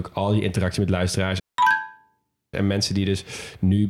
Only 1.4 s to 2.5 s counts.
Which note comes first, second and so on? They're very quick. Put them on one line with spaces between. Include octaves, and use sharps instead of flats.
B5 A5 G6 G#6